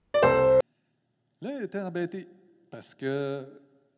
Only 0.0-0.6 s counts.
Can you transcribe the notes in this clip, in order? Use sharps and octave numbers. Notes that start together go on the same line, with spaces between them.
D5
C2 A4 C5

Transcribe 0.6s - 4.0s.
Là, elle était embêtée parce que